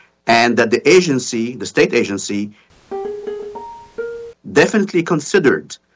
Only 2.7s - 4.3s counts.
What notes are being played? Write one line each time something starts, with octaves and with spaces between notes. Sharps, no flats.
G4
G#4
G#4
G#4
A#5
A#4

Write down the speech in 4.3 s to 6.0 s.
definitely considered